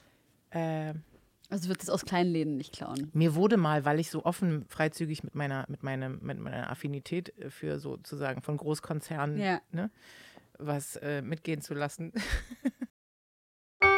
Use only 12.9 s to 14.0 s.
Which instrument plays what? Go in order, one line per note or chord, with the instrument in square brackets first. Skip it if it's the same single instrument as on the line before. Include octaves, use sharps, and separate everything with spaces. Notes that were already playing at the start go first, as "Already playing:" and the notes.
[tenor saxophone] G4 [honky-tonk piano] C#7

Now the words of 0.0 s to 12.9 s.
äh, Also wird es aus kleinen Läden nicht klauen. mir wurde mal, weil ich so offen freizügig mit meiner, mit meinem, mit meiner Affinität äh, für sozusagen von Großkonzernen, Ja. ne, was äh, mitgehen zu lassen,